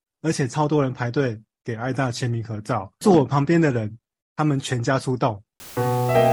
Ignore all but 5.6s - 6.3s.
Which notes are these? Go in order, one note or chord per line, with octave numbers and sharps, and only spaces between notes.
B2
E5
A#3 D#5 G5